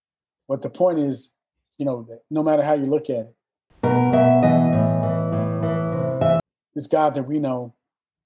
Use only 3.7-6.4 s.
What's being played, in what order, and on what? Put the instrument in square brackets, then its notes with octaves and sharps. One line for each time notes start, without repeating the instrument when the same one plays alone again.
[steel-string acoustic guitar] B2 A#4
B2 E5
E3 D#5
A2
E3
A2
E3
C3
E3 E5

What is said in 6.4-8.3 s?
this God that we know,